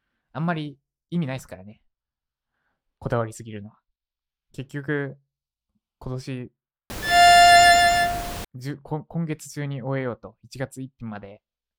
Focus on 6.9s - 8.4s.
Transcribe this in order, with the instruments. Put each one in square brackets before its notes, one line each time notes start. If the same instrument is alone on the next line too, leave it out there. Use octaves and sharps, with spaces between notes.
[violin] F5 A6